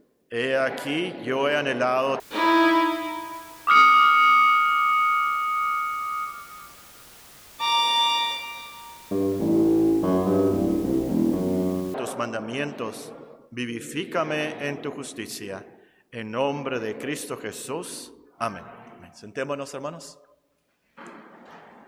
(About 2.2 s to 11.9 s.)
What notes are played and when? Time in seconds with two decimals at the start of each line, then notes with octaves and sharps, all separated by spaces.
2.31 D#4 E4
3.67 D6 D#6 F6 C#7
7.61 A#5 D6
9.11 G2
9.40 A1
10.03 F#2
10.26 G2
10.51 D1
10.84 C2
11.08 E1
11.32 F#2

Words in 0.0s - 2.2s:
He aquí yo he anhelado